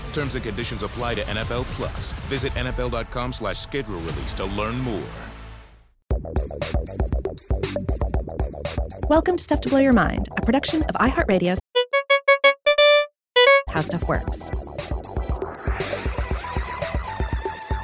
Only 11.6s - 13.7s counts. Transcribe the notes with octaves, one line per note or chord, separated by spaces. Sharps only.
B4
C#5
C#5
C#5
C#5
D5
D5
B4
C#5